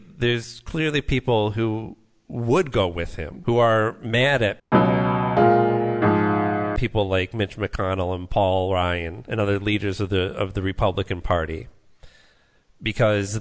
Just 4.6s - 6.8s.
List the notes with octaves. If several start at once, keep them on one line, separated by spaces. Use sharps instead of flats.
C#2 B2 F#3
A#2 G#3 F4
G#2 F3 G#3